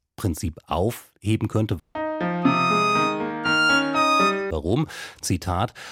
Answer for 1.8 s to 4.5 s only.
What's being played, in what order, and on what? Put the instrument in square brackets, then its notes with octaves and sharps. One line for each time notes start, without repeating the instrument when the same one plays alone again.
[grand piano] D#4
F3
[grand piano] C3 [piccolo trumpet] D#6
[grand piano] G#3
D#3
A#3
[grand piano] D#3 [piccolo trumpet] F6
[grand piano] C#4
[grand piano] D#4 [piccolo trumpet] D#6
[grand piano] G3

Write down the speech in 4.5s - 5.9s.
Warum? Zitat,